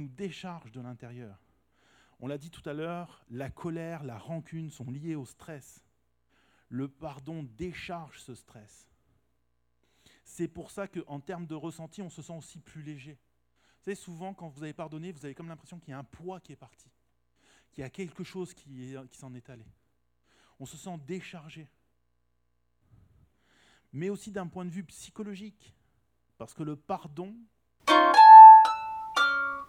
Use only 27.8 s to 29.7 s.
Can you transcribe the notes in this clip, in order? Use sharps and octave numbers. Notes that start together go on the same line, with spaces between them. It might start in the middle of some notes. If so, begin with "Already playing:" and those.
C#4 D#4 F4 C#6
G#5 A5
E6
C#4 D6 F6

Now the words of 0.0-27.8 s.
nous décharge de l'intérieur. On l'a dit tout à l'heure, la colère, la rancune sont liées au stress. Le pardon décharge ce stress. C'est pour ça qu'en termes de ressenti, on se sent aussi plus léger. Vous savez, souvent, quand vous avez pardonné, vous avez comme l'impression qu'il y a un poids qui est parti, qu'il y a quelque chose qui, s'en est allé. On se sent déchargé. Mais aussi d'un point de vue psychologique. Parce que le pardon,